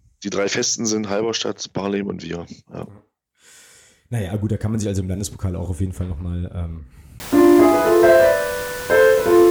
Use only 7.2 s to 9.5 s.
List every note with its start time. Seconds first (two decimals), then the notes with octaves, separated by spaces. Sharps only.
7.32 D4 F4
7.59 E4 G#4
7.73 B4
7.85 F4 A4
8.03 C5 E5
8.20 B4 D5
8.90 A4 C5
9.18 B4
9.26 F4 A4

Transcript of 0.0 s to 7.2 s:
die drei Festen sind Halberstadt, Barleben und wir. Ja. Naja, gut, da kann man sich also im Landespokal auch auf jeden Fall nochmal ähm,